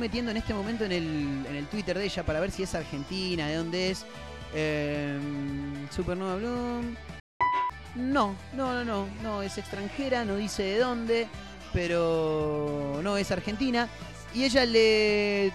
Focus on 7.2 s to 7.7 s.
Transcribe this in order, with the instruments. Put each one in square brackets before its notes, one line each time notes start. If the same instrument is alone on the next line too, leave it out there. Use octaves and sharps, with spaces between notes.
[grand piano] B5